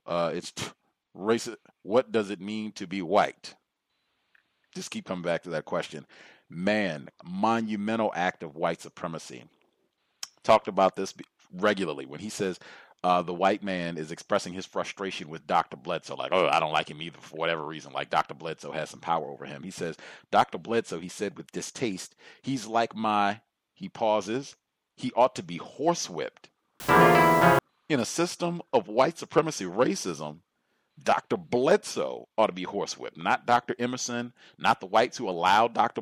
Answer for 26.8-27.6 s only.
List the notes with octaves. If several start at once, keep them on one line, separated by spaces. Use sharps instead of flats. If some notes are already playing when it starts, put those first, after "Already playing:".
E2 D3 F3 A#3 E4
F4
E4
C#3 F3 C#4